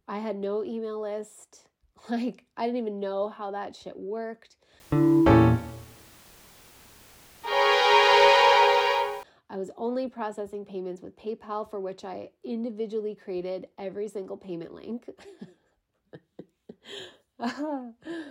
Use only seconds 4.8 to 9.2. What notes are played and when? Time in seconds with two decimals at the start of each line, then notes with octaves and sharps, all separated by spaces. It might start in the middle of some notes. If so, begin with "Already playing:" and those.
4.92 D3 E4
5.26 E2 A#2 C#4 G4 A4
7.47 G#4 A#4 B4 C#5 G5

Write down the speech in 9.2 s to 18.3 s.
I was only processing payments with PayPal, for which I individually created every single payment link. oh